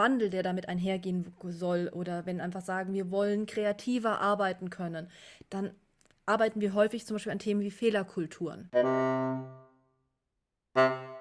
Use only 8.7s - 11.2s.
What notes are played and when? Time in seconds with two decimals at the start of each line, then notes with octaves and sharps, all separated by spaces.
8.75 B2
8.83 C3
10.77 C3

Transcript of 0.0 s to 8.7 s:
Wandel, der damit einhergehen soll, oder wenn einfach sagen, wir wollen kreativer arbeiten können, dann arbeiten wir häufig zum Beispiel an Themen wie Fehlerkulturen.